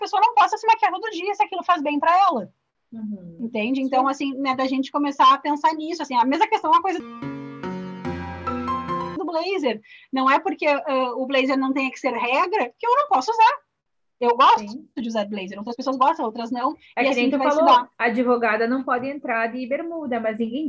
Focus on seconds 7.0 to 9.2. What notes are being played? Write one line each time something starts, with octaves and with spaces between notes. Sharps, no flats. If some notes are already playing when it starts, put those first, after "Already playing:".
Already playing: A#3 D6
C#3
F#3
F2
B3 E6
C6
F3 C6
B5